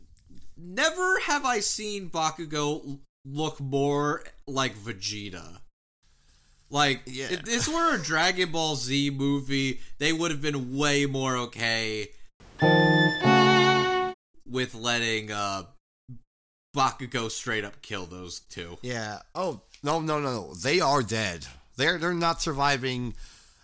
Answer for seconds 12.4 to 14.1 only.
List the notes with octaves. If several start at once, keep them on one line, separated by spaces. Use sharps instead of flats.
D#3 F3 A6
C#3 A3 F#4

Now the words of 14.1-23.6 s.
with letting uh Bakugo straight up kill those two. Yeah. Oh no no no no! They are dead. They're they're not surviving